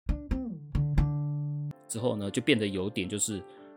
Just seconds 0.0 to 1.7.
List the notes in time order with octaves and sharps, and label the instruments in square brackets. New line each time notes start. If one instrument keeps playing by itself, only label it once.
[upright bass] D4
C4
D3
D3
D3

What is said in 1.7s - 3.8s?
之后呢，就变得有点就是